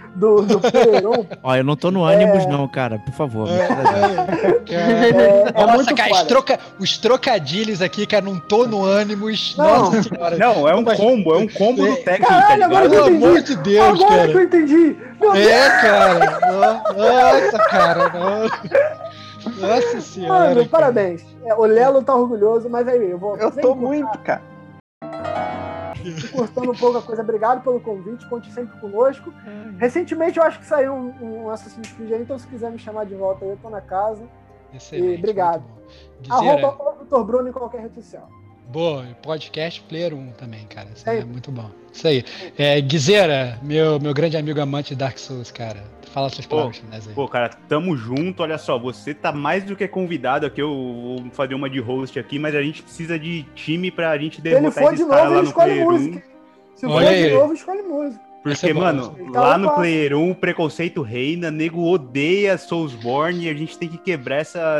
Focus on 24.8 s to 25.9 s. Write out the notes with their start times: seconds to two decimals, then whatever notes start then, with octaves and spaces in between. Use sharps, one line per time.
25.02 D#3 E5
25.13 E5
25.19 G1
25.24 D#5 F5
25.35 F#2 F#5 G#5
25.53 F#2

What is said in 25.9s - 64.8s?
Cortando um pouco a coisa. Obrigado pelo convite, conte sempre conosco. Recentemente eu acho que saiu um, um Assassin's Creed aí, então se quiser me chamar de volta aí, eu tô na casa. Excelente, E obrigado. Guizeira, Arroba o Dr. Bruno em qualquer rede social. boa, podcast Player 1 também, cara. Isso É. é muito bom. Isso aí. É, Guizeira, meu, meu grande amigo amante de Dark Souls, cara. Fala suas Pô, palavras finais aí. Pô, cara, tamo junto. Olha só, você tá mais do que convidado aqui. Eu vou fazer uma de host aqui, mas a gente precisa de time pra gente Se ele derrotar de caras novo, lá ele no escolhe Player 1. música. Se for de novo, escolhe música. Porque, é mano, bom. lá Então, no. Player 1 o preconceito reina, nego odeia Soulsborne e a gente tem que quebrar essa,